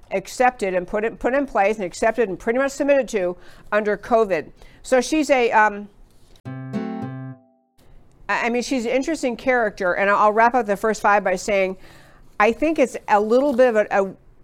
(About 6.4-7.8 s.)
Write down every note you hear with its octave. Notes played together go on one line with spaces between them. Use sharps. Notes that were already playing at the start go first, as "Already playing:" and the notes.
C3
F#3 A3 C4
C3